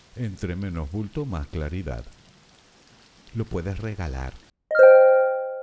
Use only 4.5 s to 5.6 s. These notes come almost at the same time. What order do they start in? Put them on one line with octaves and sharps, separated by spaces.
D#5 F6 C5 G5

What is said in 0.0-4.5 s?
entre menos bulto más claridad. Lo puedes regalar